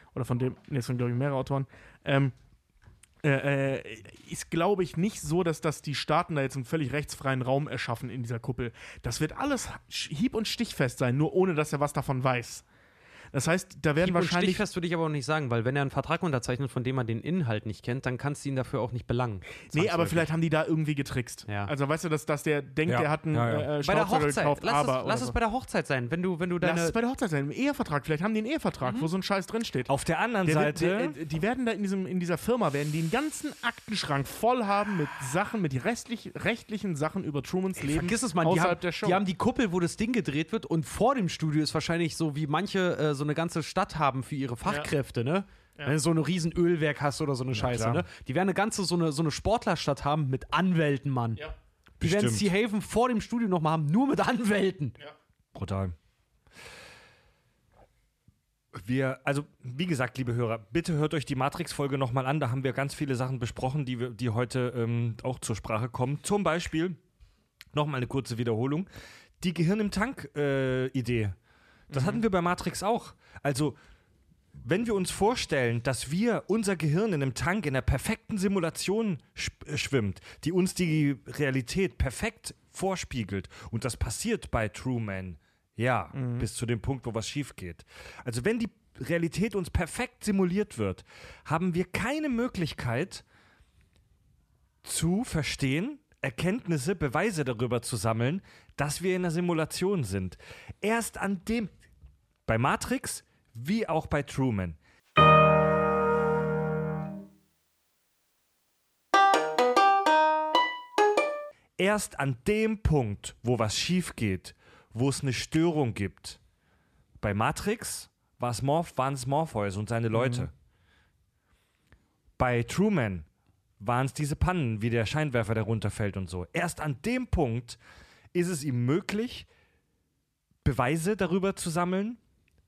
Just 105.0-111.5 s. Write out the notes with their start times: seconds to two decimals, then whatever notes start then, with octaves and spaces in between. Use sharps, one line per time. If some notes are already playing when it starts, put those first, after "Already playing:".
105.17 D#2 G3 D#4 A#4 D#5
109.14 G4
109.34 D#3
109.58 B3
109.76 G4
110.06 D#4
110.55 B5
110.98 G#4
111.17 D5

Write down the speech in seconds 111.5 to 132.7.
erst an dem Punkt, wo was schief geht, wo es eine Störung gibt. Bei Matrix war es Morph, waren es Morpheus und seine Leute. Bei Truman waren es diese Pannen, wie der Scheinwerfer, der runterfällt und so. Erst an dem Punkt ist es ihm möglich, Beweise darüber zu sammeln,